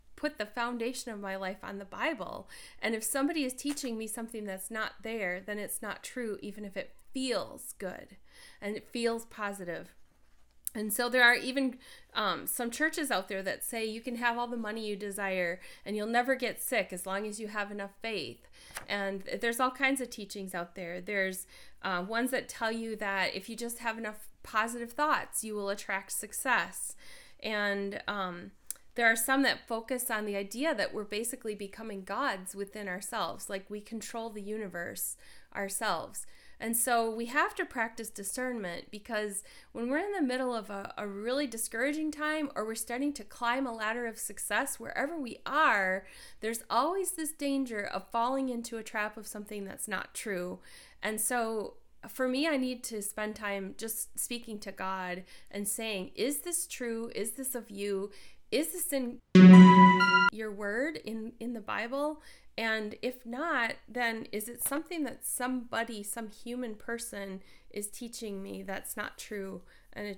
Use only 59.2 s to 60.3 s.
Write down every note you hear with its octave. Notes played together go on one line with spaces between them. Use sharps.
F#3
B5
F6